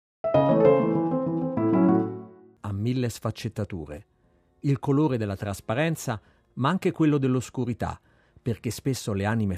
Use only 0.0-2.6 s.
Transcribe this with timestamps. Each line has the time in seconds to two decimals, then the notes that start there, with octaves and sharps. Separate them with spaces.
0.24 E5
0.34 C#3 D#5
0.49 E3 A3 C#5
0.60 A4
0.65 C#3 C5
0.80 E3 A3
0.95 E3
1.11 C4
1.26 E3
1.41 C4
1.57 A2 E4
1.72 F#3 C#4 E4
1.88 A2 F#4